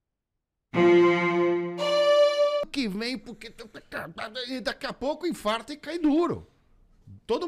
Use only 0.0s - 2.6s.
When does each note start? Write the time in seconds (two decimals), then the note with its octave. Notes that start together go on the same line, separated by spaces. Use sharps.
0.73 F3
1.79 D5